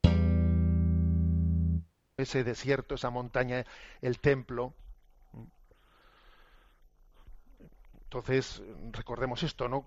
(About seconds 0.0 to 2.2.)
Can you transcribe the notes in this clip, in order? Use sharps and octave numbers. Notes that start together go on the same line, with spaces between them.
E2 G3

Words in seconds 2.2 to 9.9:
Ese desierto, esa montaña, el templo, Entonces, recordemos esto, ¿no?